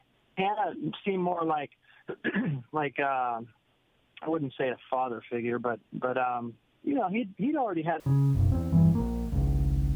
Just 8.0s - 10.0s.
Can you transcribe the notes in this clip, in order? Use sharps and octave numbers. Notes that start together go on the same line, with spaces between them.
C#3
F#1 B1
E2 C4
G#1 E2 G2 E3
A#1 A#3
G#1 C#2